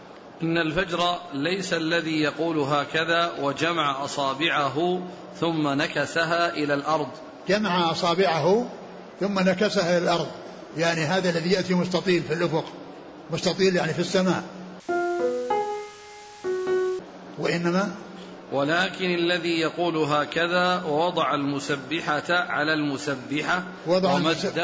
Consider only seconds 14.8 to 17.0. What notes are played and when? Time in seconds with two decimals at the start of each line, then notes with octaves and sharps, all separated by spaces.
14.89 F4
15.19 B3
15.50 G#4
16.44 F#4
16.67 F#4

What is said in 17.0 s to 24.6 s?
وإنما ولكن الذي يقول هكذا ووضع المسبحة على المسبحة وضع